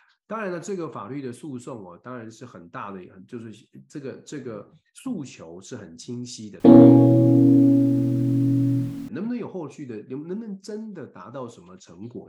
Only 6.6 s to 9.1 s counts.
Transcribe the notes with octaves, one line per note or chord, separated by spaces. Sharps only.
B2 E3 A#3 C#4